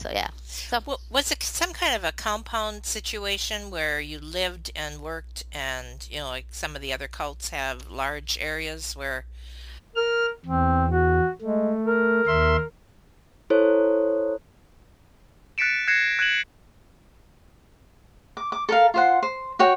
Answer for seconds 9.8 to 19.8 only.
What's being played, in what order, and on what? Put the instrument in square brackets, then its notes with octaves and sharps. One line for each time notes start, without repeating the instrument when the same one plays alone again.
[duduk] A#4 [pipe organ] F6
[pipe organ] E2 [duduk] C4
[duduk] F#4
[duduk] G#3 [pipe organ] A3
[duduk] A#4
[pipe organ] D#2 E5 C6
[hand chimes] E4 A4 C5 C#5
[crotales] F#6 A6 B6 C#7 D7 E7
F#6 G#6 A#6 C7 C#7 E7
F#6 G#6 D#7 E7 F#7
[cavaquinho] D6
D6
A4 A#4 F5
F4 C5 F#5
C5
F#4 C#5 G5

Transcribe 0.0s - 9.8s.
So yeah. So well, was it some kind of a compound situation where you lived and worked, and you know, like some of the other cults have large areas where